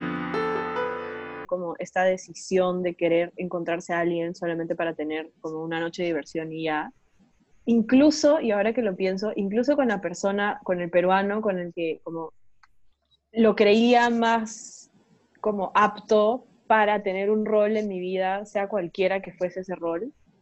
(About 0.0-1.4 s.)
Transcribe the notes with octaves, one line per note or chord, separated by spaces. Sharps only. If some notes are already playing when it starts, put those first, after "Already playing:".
Already playing: F2 D3 F3 B3
A4
A4
B4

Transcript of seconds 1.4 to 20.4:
como esta decisión de querer encontrarse a alguien solamente para tener como una noche de diversión y ya. Incluso, y ahora que lo pienso, incluso con la persona, con el peruano, con el que como lo creía más como apto para tener un rol en mi vida, sea cualquiera que fuese ese rol,